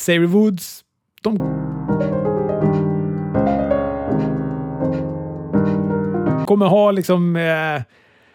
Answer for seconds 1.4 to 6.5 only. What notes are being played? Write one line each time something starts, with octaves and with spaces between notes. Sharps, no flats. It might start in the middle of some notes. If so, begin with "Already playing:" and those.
Already playing: C2 C3 D#3 C5
G2 D#3 A#4
C#5
C5
G#4
G4
D#5
G2 D#3 G4
C#2 C#3 C5
F5
D#5
C#5
C#2 C3 D#3
F2 D#3 C5
G2 D#3 A#4
A#4
F4
C3 D#3 D#4